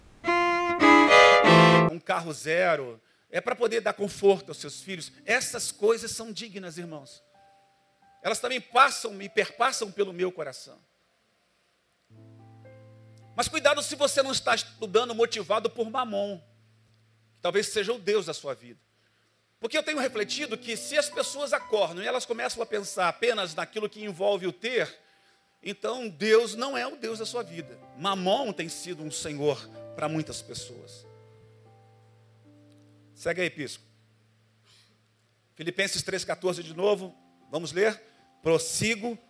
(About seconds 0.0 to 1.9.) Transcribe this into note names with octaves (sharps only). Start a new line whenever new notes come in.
F4
D4 E4 G#4 B5
G#4 B4 D5 D#5 F5
E3 A3 F4 G4 C5 E5